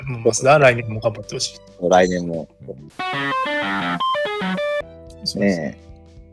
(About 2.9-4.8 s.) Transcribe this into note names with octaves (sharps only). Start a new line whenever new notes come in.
F#4
C#3
C5
D4
G2
F2
C6
D5
G#4
F#3
D5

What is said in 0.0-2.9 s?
もう来年も頑張ってほしい。来年も。